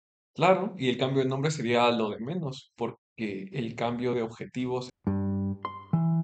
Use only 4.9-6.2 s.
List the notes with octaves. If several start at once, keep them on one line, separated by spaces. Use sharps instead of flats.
G2
C6
E3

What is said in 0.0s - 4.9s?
Claro, y el cambio de nombre sería lo de menos, porque el cambio de objetivos,